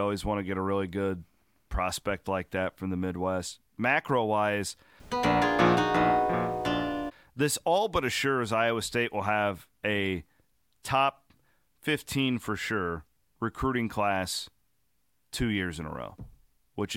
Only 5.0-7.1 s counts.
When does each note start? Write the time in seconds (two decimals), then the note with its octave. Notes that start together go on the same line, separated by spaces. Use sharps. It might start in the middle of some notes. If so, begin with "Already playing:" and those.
5.12 B3
5.23 A#1 A#3 D4
5.42 F4 G#4
5.59 A#2 F3 D#4 F#4
5.77 D#4 F#4
5.94 A#1 B3 D#4
6.29 A#2 F3
6.65 A#1 D4 F4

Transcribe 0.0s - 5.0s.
always want to get a really good prospect like that from the Midwest. Macro wise,